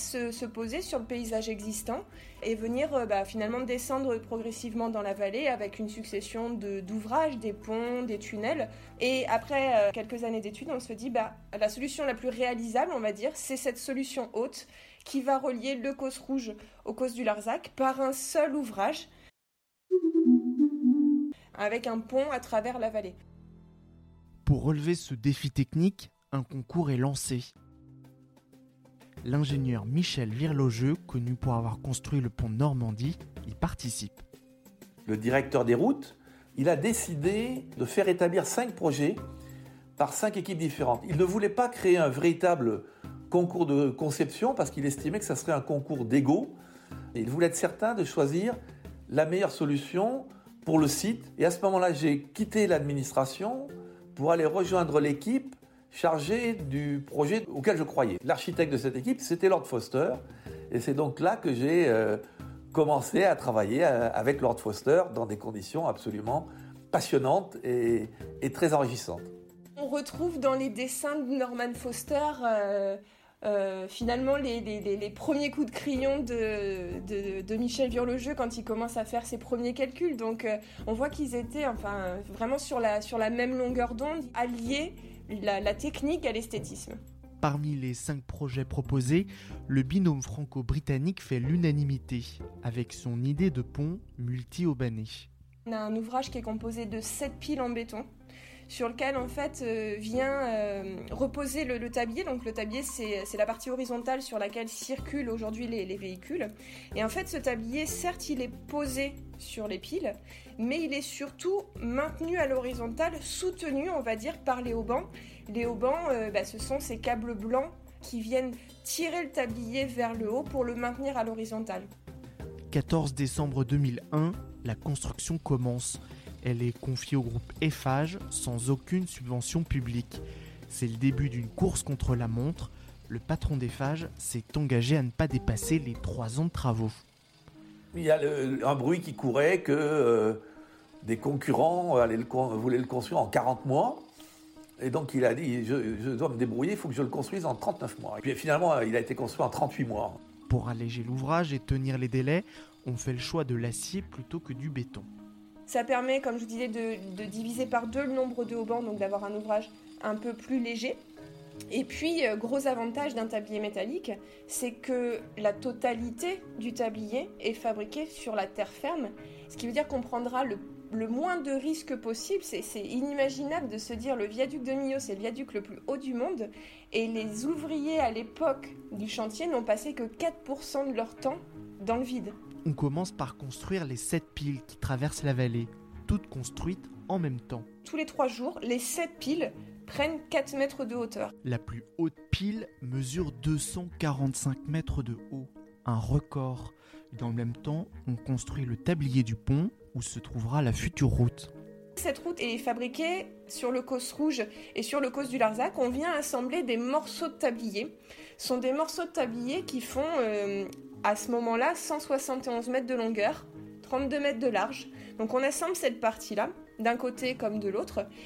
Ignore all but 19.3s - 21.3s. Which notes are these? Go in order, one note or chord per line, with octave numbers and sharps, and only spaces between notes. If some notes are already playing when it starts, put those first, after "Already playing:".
F#4
E4
E4
B3
D4
B3
D4